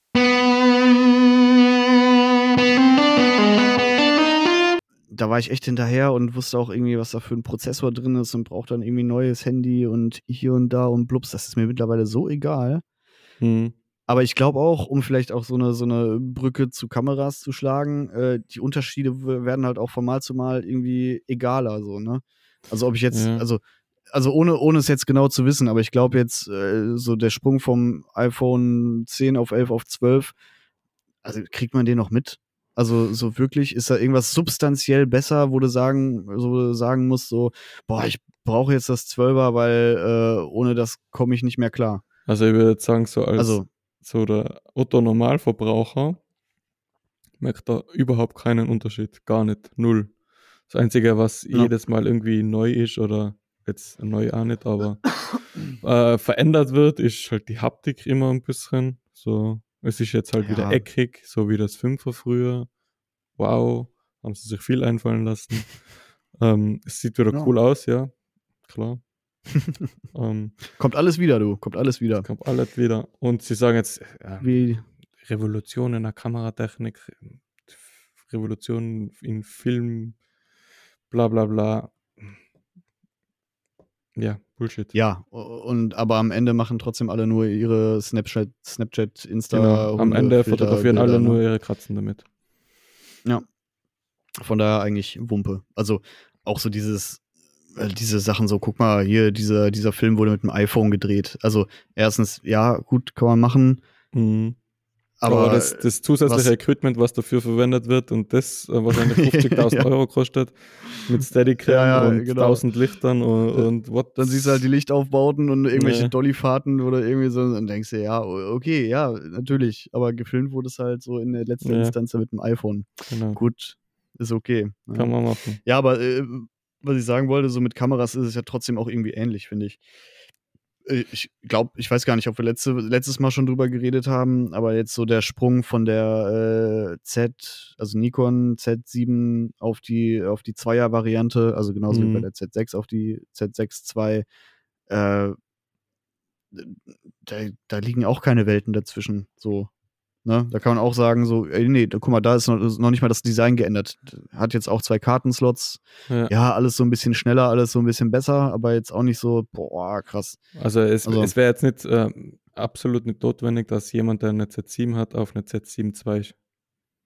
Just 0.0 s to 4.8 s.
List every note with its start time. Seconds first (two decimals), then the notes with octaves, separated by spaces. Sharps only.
0.16 B3
2.57 B3
2.77 C4
2.98 D4
3.17 B3
3.38 G#3
3.58 B3
3.78 B3
3.98 D4
4.18 D#4
4.45 F4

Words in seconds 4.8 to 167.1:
da war ich echt hinterher und wusste auch irgendwie, was da für ein Prozessor drin ist und braucht dann irgendwie ein neues Handy und hier und da und blups. Das ist mir mittlerweile so egal. hm, Aber ich glaube auch, um vielleicht auch so eine, so eine Brücke zu Kameras zu schlagen, äh, die Unterschiede werden halt auch von Mal zu Mal irgendwie egaler, so, ne? Also ob ich jetzt, Ja. also, also ohne, ohne es jetzt genau zu wissen, aber ich glaube jetzt, äh, so der Sprung vom iPhone 10 auf 11 auf 12, also kriegt man den noch mit? Also so wirklich, ist da irgendwas substanziell besser, wo du sagen, so du sagen musst, so, boah, ich brauche jetzt das 12er, weil äh, ohne das komme ich nicht mehr klar. Also ich würde jetzt sagen, so als Also, so der Otto Normalverbraucher merkt da überhaupt keinen Unterschied. Gar nicht. Null. Das Einzige, was Ja. jedes Mal irgendwie neu ist oder jetzt neu auch nicht, aber äh, verändert wird, ist halt die Haptik immer ein bisschen. So, es ist jetzt halt Ja. wieder eckig, so wie das Fünfer früher. Wow, haben sie sich viel einfallen lassen. ähm, es sieht wieder Ja. cool aus, ja, klar. ähm, kommt alles wieder, du, kommt alles wieder. kommt alles wieder. Und sie sagen jetzt, ja, Wie, Revolution in der Kameratechnik, Revolution in Film, bla bla bla. Ja, Bullshit. Ja, und aber am Ende machen trotzdem alle nur ihre Snapchat, Snapchat, Insta. genau. Am Ende Filter- fotografieren Bilder, alle ne? nur ihre Katzen damit. Von daher eigentlich Wumpe. Also auch so dieses, äh, diese Sachen so, guck mal, hier, dieser, dieser Film wurde mit dem iPhone gedreht. Also erstens, ja, gut, kann man machen, Mhm. Aber, Aber, das, das zusätzliche was- Equipment, was dafür verwendet wird und das äh, wahrscheinlich 50.000 Ja. Euro kostet, mit Steadicam Ja, ja, und genau. 1000 Lichtern und, und what. dann siehst du halt die Lichtaufbauten und irgendwelche Nee. Dollyfahrten oder irgendwie so und denkst dir, ja, okay, ja, natürlich, aber gefilmt wurde es halt so in der letzten. Instanz mit dem iPhone. Genau. Gut, ist okay. Ja. Kann man machen. Ja, aber äh, was ich sagen wollte, so mit Kameras ist es ja trotzdem auch irgendwie ähnlich, finde ich. Äh, Ich glaube, ich weiß gar nicht, ob wir letzte, letztes Mal schon drüber geredet haben, aber jetzt so der Sprung von der äh, Z, also Nikon Z7 auf die, auf die Zweier-Variante, also genauso wie Mhm. bei der Z6 auf die Z6 II, äh, da, da liegen auch keine Welten dazwischen. So, ne? Da kann man auch sagen, so, ey, nee, guck mal, da ist noch, noch nicht mal das Design geändert. Hat jetzt auch zwei Kartenslots. Ja. Ja, alles so ein bisschen schneller, alles so ein bisschen besser, aber jetzt auch nicht so, boah, krass. Also es, Also- es wäre jetzt nicht äh, absolut nicht notwendig, dass jemand, der eine Z7 hat, auf eine Z7 II.